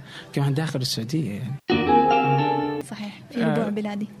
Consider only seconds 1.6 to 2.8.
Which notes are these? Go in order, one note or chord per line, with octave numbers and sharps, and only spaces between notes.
F2 D#3 A#3 D4 F4 F#4
C4 G#4 A#4 G#5
C4 G4 F5
C#3
D4 A4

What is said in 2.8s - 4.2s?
صحيح. في ربوع آه بلادي.